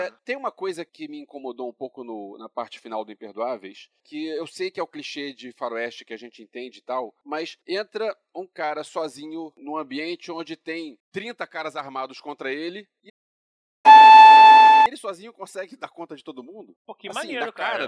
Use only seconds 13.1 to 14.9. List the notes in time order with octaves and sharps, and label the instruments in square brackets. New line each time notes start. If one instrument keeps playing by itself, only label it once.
[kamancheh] A5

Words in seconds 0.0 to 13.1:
É, tem uma coisa que me incomodou um pouco no- na parte final do Imperdoáveis, que eu sei que é o clichê de faroeste que a gente entende e tal, mas entra um cara sozinho num ambiente onde tem 30 caras armados contra ele, e